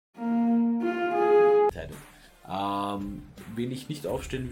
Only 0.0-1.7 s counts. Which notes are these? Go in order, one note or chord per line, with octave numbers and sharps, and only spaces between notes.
A#3
F4
G#4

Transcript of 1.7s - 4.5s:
Titan. Ähm, wen ich nicht aufstellen